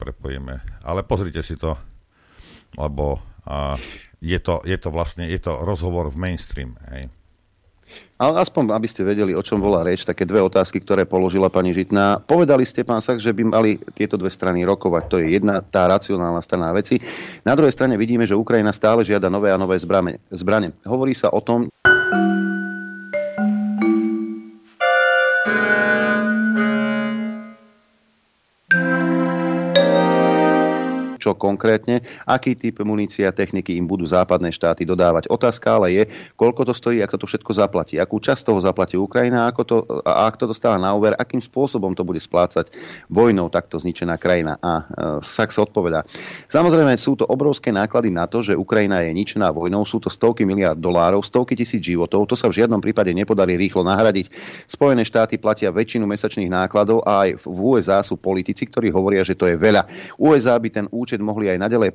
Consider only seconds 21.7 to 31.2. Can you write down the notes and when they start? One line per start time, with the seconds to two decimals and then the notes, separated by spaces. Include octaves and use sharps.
21.85 F#4 F#6
22.12 G3 E4
23.13 D5
23.38 G#3
23.78 A3 E4
24.81 C5 D5 F5 F#6
25.45 B2 D3 G#3 A3
26.55 C#3 G#3
28.71 F3 C4 E4 G6
29.76 A#3 C4 D#4 G4 C#5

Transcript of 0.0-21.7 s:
prepojíme. Ale pozrite si to, lebo a, je, to, je to vlastne je to rozhovor v mainstream. Hej. Ale aspoň, aby ste vedeli, o čom bola reč, také dve otázky, ktoré položila pani Žitná. Povedali ste, pán Sach, že by mali tieto dve strany rokovať. To je jedna tá racionálna strana veci. Na druhej strane vidíme, že Ukrajina stále žiada nové a nové zbrane. Hovorí sa o tom,